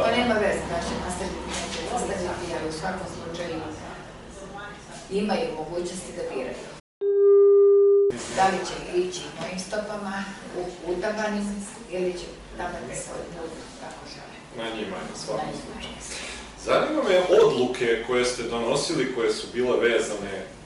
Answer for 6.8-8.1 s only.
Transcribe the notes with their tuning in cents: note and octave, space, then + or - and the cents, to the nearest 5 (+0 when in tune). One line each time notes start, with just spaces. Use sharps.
G4 +40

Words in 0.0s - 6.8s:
pa nema veze, znači nastaviti neće nastaviti, ali u svakom slučaju imaju mogućnosti da biraju.